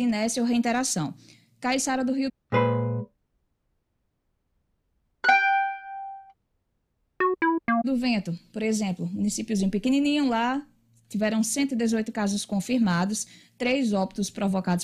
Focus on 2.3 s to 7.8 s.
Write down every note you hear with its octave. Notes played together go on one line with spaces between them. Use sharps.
A#2 G#3 B4 C5
G5 F#6
F#4
E4
A#3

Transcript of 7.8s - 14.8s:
do Vento, por exemplo, municípiozinho pequenininho lá, tiveram 118 casos confirmados, três óbitos provocados